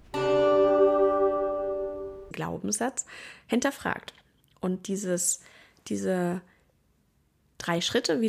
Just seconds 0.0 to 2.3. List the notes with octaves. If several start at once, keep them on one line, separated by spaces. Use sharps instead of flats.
C#3 D4 G4